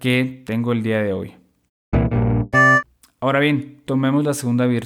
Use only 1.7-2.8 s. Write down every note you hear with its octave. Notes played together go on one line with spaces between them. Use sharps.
C2 A#2 E3
A#1 G2 A#2
C3 D5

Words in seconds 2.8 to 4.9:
Ahora bien, tomemos la segunda